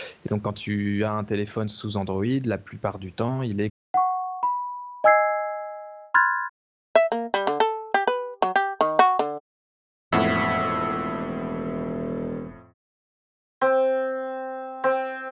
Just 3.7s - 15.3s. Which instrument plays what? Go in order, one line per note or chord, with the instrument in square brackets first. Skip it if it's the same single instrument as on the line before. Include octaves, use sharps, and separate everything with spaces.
[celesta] F#5 C#6
B5
D#5 G#5 E6 G#6 C7
B5 C6 F6 F#6 G#6 A6
[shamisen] E5
A#3
G3
D3
A4
G4
B4
F#3
G4
D#3
F#4
D3
[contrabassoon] E1 [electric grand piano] F2 A2 F#5 [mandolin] E5
[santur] C4
C4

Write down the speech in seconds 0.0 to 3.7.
Et donc quand tu as un téléphone sous Android, la plupart du temps, il est